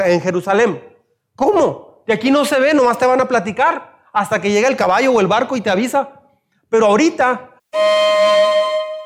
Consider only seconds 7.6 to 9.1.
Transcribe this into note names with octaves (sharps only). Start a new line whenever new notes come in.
D#5 C6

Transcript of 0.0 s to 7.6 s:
en Jerusalén? ¿Cómo? De aquí no se ve, nomás te van a platicar hasta que llega el caballo o el barco y te avisa. Pero ahorita,